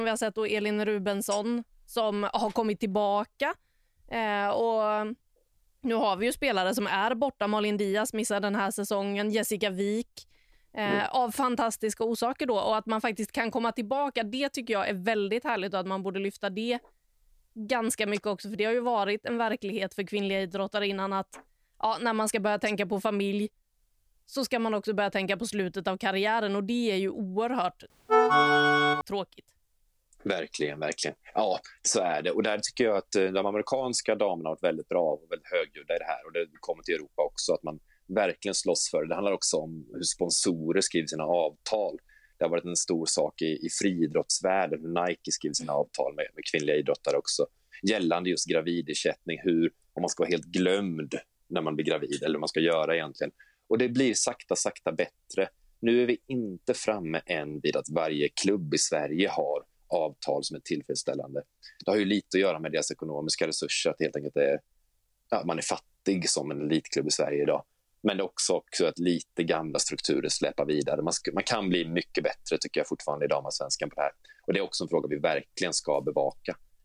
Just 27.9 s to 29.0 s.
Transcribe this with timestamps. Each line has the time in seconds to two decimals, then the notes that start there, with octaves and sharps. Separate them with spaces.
28.11 B3 A4
28.30 D3 F#5 C#6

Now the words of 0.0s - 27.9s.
vi har sett och Elin Rubensson som har kommit tillbaka. Eh, och nu har vi ju spelare som är borta. Malin Diaz missar den här säsongen, Jessica Wik. Eh, mm. av fantastiska orsaker då och att man faktiskt kan komma tillbaka. Det tycker jag är väldigt härligt och att man borde lyfta det ganska mycket också för det har ju varit en verklighet för kvinnliga idrottare innan att ja, när man ska börja tänka på familj så ska man också börja tänka på slutet av karriären och det är ju oerhört